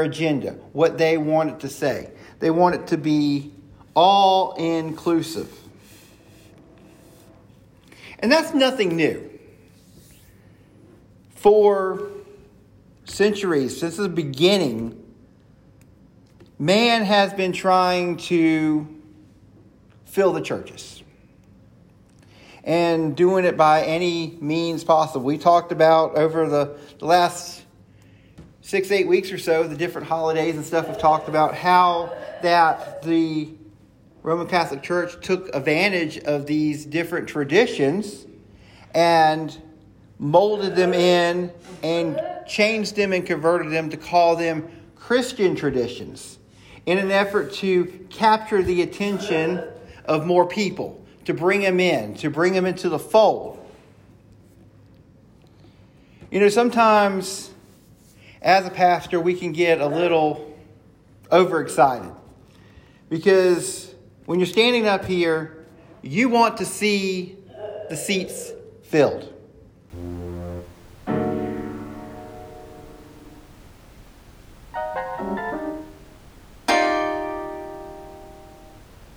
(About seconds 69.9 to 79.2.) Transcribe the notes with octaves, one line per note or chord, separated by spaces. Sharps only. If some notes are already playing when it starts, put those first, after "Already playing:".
F2
G#2 D3 F#3 A3 A#3
D#5 F#5 A#5
C5 F#5 G#5 A#5 C6
G3 G#3 C#4 F#4 E5 A#5
A4 F5 A5 B5 A6
D4 D#4 G4
D#4 F4 G4 D5